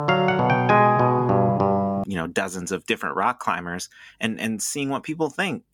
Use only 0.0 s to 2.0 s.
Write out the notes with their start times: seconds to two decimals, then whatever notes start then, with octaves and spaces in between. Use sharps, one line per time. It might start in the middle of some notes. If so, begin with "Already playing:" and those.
Already playing: D3
0.08 F#3 F5
0.28 F#5
0.39 B2
0.50 G5
0.69 G#3 G#5
0.99 B2
1.29 G2
1.60 G2